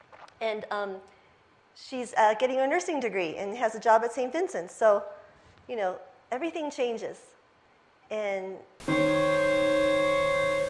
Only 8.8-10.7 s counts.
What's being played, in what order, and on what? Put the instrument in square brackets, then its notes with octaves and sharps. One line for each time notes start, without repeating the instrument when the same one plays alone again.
[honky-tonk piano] D#3 [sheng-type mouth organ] C5 C#5